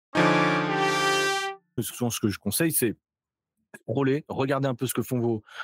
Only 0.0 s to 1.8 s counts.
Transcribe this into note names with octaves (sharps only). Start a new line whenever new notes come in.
D3 F3 C#4 D#4 G#5 D6
G4